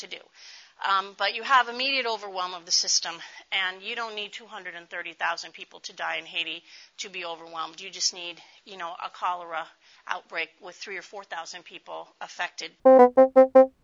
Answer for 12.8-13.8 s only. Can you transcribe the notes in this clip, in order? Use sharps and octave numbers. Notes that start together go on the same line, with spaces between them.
C4
B3
C4
C4
C4